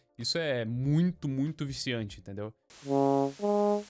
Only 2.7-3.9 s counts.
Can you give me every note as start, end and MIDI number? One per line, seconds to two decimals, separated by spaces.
2.85 3.25 49
3.42 3.77 56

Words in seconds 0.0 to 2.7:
isso é muito, muito viciante, entendeu?